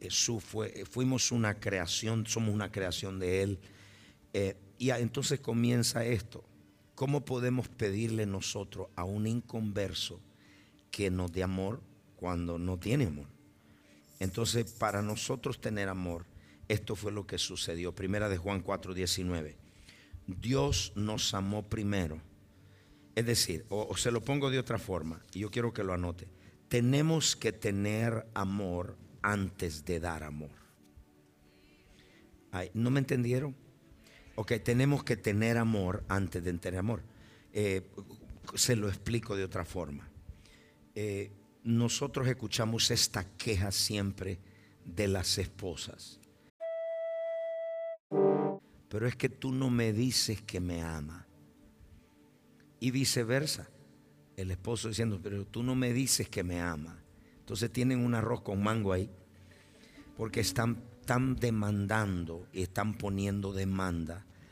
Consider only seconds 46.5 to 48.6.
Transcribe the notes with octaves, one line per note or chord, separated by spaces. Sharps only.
E5
D3 D#3 G3 G4